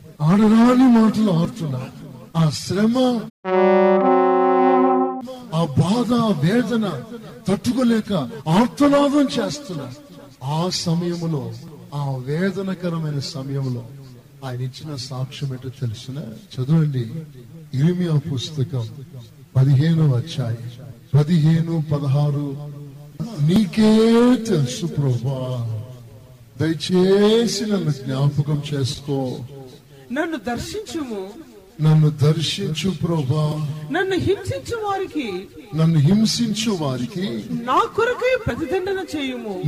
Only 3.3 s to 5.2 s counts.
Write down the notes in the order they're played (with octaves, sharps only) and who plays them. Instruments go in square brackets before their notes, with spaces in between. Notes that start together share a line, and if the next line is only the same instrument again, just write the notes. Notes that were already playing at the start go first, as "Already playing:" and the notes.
[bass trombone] F#3 [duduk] G3
[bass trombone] F#3 [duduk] C4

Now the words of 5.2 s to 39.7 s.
ఆ బాధ ఆ వేదన తట్టుకోలేక ఆర్తనాదం చేస్తున్నారు. ఆ సమయంలో ఆ వేదనకరమైన సమయంలో ఆయన ఇచ్చిన సాక్ష్యం ఏంటో తెలిసిన? చదవండి. ఇరిమియా పుస్తకం పదిహేను వచ్చాయి పదిహేను పదహారు. నీకే తెలుసు ప్రభా. దయచేసి నన్ను జ్ఞాపకం చేసుకో. నన్ను దర్శించుము. నన్ను దర్శించు ప్రభా. నన్ను హింసించు వారికి. నన్ను హింసించు వారికి నా కొరకై ప్రతిదండన చేయుము.